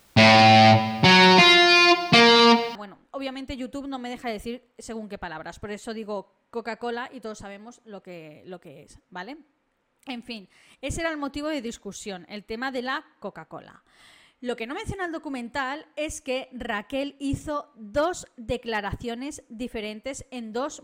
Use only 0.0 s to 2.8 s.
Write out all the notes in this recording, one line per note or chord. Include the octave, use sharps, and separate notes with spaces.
A2
F#3
F4
A#3